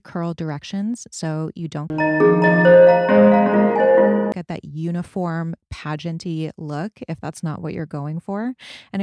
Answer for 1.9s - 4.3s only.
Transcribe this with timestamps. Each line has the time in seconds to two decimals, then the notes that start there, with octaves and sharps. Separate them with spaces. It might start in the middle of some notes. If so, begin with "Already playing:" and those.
Already playing: D#3
1.98 D#5 A#5
2.20 F3 G#4
2.42 D#5 A#5
2.65 C5
2.87 F5 A#5
3.09 G#3 C5
3.32 F5 A#5
3.46 G#3
3.53 A#3 F4
3.76 C5 D#5 G#5
3.97 G#3 F4